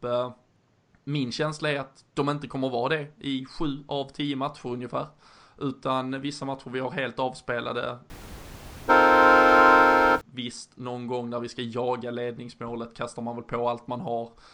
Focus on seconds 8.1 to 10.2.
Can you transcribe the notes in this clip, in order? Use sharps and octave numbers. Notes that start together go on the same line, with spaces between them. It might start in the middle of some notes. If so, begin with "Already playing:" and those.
C4 D#4 F4 A4 A#4 C5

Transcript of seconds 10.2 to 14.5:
Visst, någon gång när vi ska jaga ledningsmålet kastar man väl på allt man har